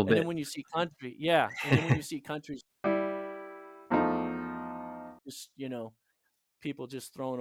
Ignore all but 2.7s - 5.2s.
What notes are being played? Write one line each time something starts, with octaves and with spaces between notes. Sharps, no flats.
G3 E4
E2 F3 A3 D#4